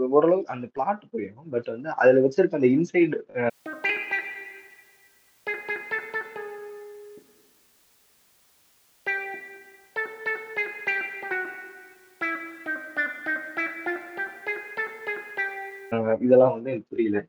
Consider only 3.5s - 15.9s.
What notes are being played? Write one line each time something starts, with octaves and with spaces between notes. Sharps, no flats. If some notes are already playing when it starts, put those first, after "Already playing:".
D#4
G4
G#4
G4
G#4
G#4
A4
A4
G#4
G4
A4
A4
G#4
G4
G4
F#4
E4
D#4
D4
D#4
E4
F4
G4
G#4
A4
G#4
G4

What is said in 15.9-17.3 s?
இதெல்லாம் வந்து எனக்கு புரியல.